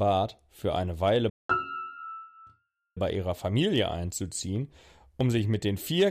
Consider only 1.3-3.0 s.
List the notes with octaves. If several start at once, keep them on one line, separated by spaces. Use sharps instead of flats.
E6 F6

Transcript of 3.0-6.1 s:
bei ihrer Familie einzuziehen, um sich mit den vier